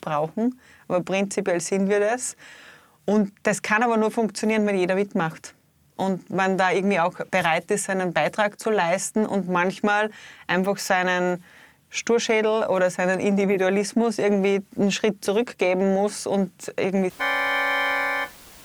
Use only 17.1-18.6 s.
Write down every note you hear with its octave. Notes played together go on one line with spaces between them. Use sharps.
C#4 B4 D5 F#5 G5 C6